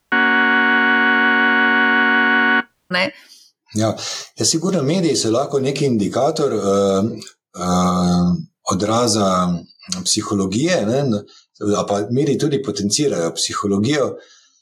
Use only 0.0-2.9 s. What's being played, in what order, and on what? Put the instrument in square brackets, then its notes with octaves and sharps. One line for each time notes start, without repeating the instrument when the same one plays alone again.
[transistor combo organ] A#3 C#4 F#4 F#5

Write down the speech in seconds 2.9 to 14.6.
Ne? Ja, ja sigurno mediji so lahko neki indikator uh, uh, odraza psihologije, ne? pa mediji tudi potencirajo psihologijo.